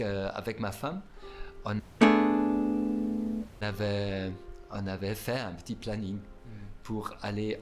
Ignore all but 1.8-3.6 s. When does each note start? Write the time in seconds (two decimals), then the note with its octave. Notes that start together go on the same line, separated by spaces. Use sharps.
2.01 A3 B3 D4 G#4